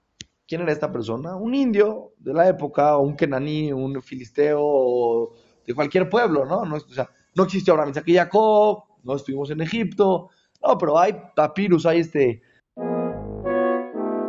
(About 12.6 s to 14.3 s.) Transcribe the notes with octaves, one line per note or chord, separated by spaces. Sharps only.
F3 A#3 B3 G#4 D#5
G#1
B3 F4 F#4 C#5
A3 B3 D#4 F4 G4 A4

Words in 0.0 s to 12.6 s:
¿quién era esta persona? Un indio de la época, un kenaní, un filisteo, de cualquier pueblo, ¿no? No, o sea, no existió Abraham, Jacob, no estuvimos en Egipto, no, pero hay papyrus, hay este,